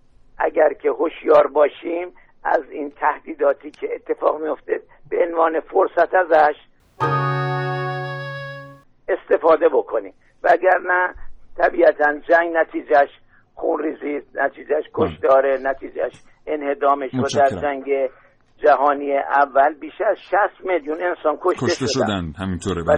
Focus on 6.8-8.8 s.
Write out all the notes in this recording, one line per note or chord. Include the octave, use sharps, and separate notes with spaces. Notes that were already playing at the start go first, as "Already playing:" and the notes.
C#3 F#4 A#4 C#5 A5 D#6 G6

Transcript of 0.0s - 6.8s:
اگر که هوشیار باشیم از این تهدیداتی که اتفاق میفته به عنوان فرصت ازش